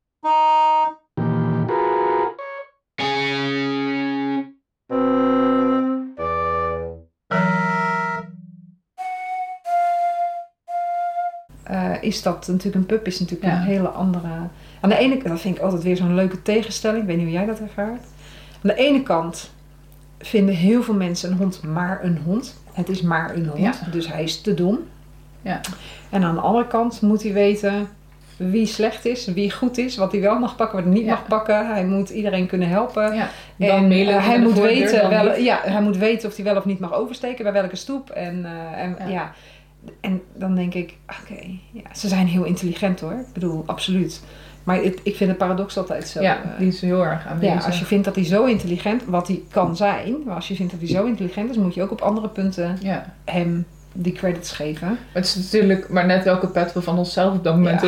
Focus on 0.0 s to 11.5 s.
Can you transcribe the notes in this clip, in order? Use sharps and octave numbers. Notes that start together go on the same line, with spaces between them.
D#4
A#2 D#3 E3 G4
F4 F#4 G#4 A#4 B4
C#5
C#4 G#4
B2 C4
E2 D5
E3 F#3 A#4 E5
F#5
F5
F5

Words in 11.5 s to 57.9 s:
eh, is dat natuurlijk een pup is natuurlijk Ja. een hele andere. Aan de ene kant, dat vind ik altijd weer zo'n leuke tegenstelling. Ik weet niet hoe jij dat ervaart. Aan de ene kant vinden heel veel mensen een hond maar een hond. Het is maar een hond, Ja. dus hij is te dom. Ja. En aan de andere kant moet hij weten wie slecht is, wie goed is, wat hij wel mag pakken, wat hij niet Ja. mag pakken. Hij moet iedereen kunnen helpen. ja. En eh, hij, de moet weten wel, ja, hij moet weten of hij wel of niet mag oversteken, bij welke stoep. En, eh, en, Ja. ja. en dan denk ik, oké, ja, ze zijn heel intelligent hoor. Ik bedoel, absoluut. Maar het, ik vind het paradox altijd zo. ja, eh, die is heel erg aanwezig. ja, als je vindt dat hij zo intelligent, wat hij kan zijn, maar als je vindt dat hij zo intelligent is, moet je ook op andere punten Ja. hem die credits geven. Het is natuurlijk maar net welke pet we van onszelf op dat moment Ja.